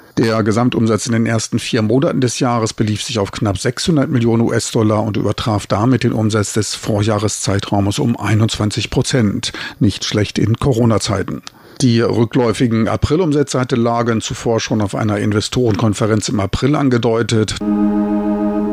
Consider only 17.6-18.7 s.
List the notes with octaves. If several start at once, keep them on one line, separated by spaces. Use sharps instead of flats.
G#3 D#4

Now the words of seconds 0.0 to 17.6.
Der Gesamtumsatz in den ersten vier Monaten des Jahres belief sich auf knapp 600 Millionen US-Dollar und übertraf damit den Umsatz des Vorjahreszeitraumes um 21 Prozent. Nicht schlecht in Corona-Zeiten. Die rückläufigen Aprilumsätze hatte Lagen zuvor schon auf einer Investorenkonferenz im April angedeutet.